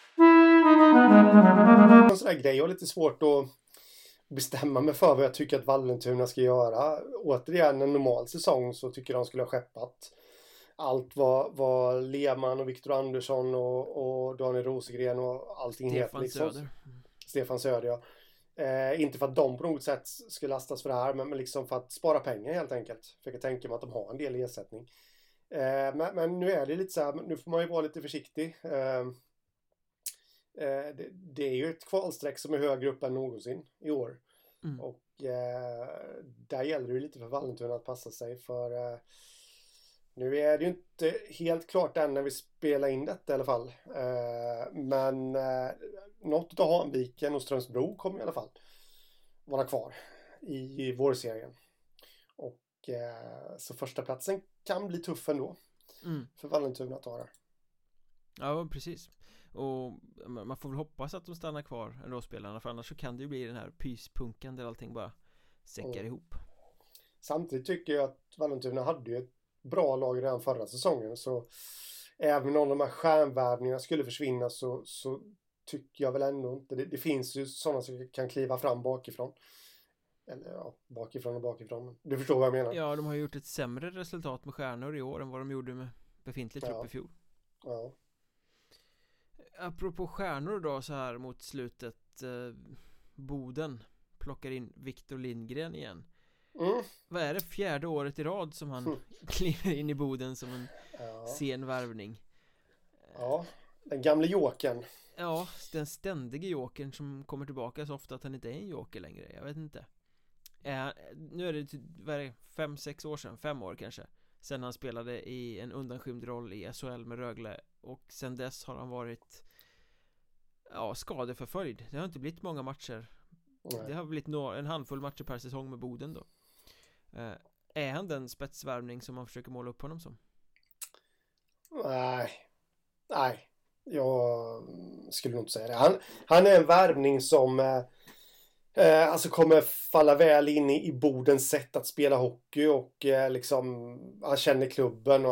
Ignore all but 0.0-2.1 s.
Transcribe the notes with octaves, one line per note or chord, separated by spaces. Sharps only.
E4
D#4
D#4
B3
G#3
G#3
F#3
G#3
A#3
G#3
A#3